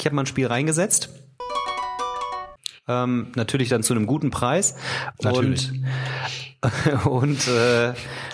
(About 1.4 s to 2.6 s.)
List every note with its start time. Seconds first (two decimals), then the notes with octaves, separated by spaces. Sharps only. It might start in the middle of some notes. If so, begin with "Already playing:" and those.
Already playing: B4
1.50 D5
1.55 C#6
1.66 F#4 C#6
1.77 B5
1.82 F#4
1.99 B4 D6
2.16 D5
2.21 C#6
2.32 F#4